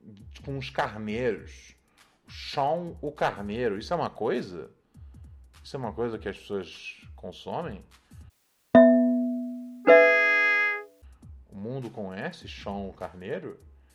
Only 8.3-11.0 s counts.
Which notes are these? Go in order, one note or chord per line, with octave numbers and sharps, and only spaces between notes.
B3 E5
D4 G#4 B4 E5